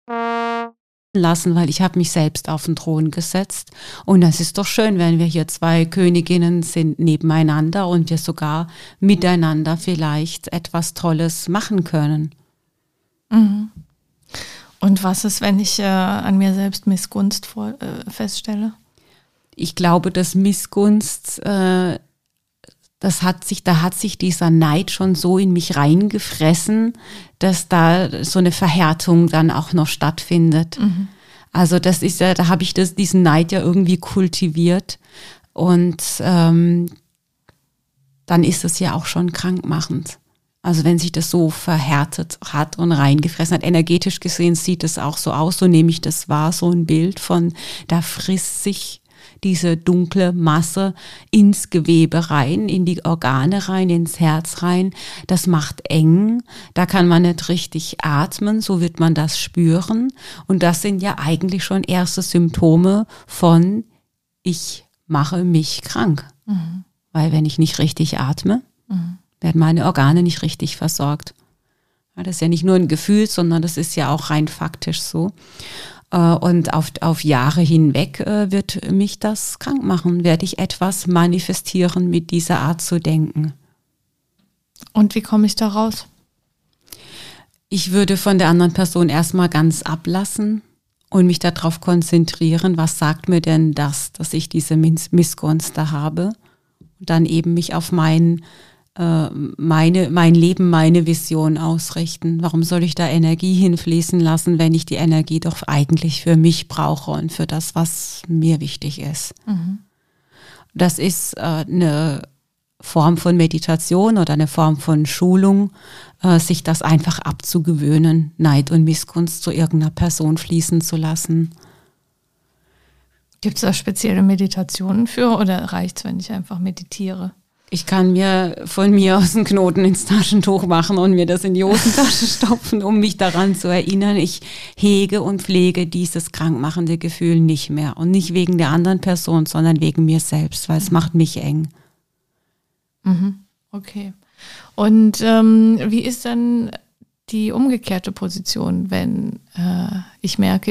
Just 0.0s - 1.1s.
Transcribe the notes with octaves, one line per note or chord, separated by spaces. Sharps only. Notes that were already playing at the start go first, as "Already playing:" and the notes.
A#3